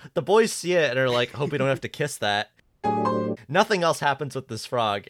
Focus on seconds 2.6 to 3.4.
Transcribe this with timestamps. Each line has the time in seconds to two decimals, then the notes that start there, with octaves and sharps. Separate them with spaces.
2.84 A2 F#3 A3 D4 G4 G#4 G#5
3.05 C5 C6